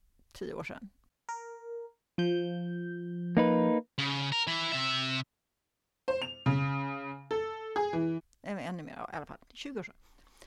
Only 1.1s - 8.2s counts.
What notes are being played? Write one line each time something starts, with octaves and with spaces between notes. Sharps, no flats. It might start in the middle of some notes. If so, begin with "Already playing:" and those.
A#4
F3 G6
A#3 D#4 B4
C#3
A#4
E3 E4
C3 E5
C5
F7
C#3
A4
G#4
E3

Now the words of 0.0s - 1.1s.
tio år sedan.